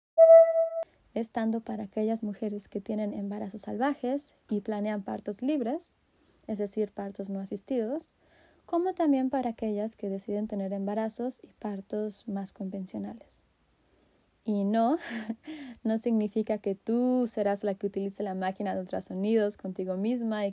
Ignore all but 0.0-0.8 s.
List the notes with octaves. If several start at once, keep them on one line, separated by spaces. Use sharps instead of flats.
E5
E5